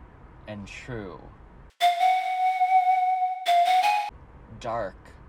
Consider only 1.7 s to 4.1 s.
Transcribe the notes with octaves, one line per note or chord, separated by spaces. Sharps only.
F5
F#5
F5
F#5
G#5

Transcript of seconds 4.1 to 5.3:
dark